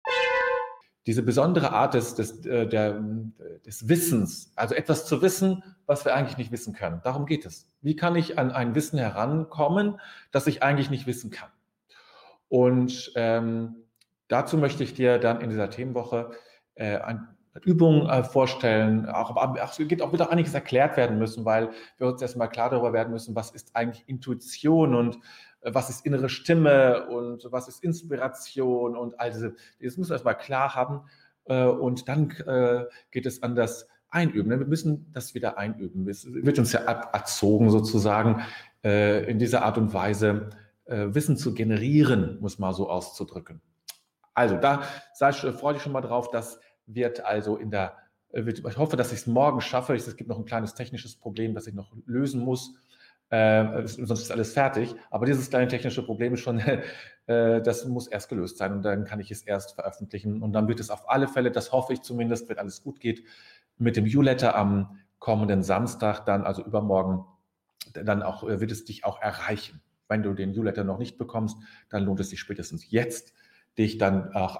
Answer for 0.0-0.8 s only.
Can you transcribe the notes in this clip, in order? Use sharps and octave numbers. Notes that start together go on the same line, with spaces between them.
B4 C5 A5